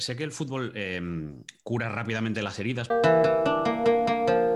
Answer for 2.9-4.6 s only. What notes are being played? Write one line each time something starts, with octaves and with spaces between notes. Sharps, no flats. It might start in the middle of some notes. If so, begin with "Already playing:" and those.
Already playing: A#3 G4
E3
E3
D4
A#3
A#3
A#3
F3